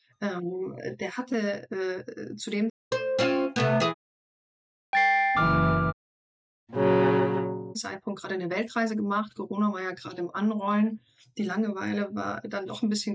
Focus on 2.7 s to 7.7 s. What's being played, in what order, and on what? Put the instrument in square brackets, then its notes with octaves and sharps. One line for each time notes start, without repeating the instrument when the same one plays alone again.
[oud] C5
C4 C#4 F4
C3 A3 B3
E3 G#4
[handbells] G5 A6 C7
[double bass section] F#1 E3 [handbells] D6 F6
[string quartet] A#2 C#3 F#3